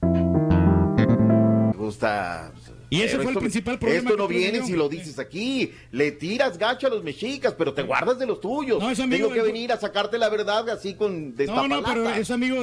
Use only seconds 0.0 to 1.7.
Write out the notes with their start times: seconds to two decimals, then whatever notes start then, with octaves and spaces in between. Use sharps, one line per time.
0.02 F2 E4
0.34 D#3
0.50 F2
0.66 G3
0.98 A2 C4
1.09 A#2
1.19 A2
1.30 E4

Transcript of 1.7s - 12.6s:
gusta Y ese Pero fue el principal problema Esto no viene si lo dices aquí. Le tiras gacho a los mexicas, pero te guardas de los tuyos. No, es amigo Tengo que del- venir a sacarte la verdad así con No, no, pero es amigo